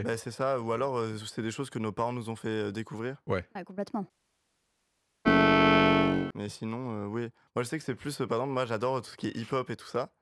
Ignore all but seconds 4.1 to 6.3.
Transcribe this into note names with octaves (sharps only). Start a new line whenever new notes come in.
F#1 A3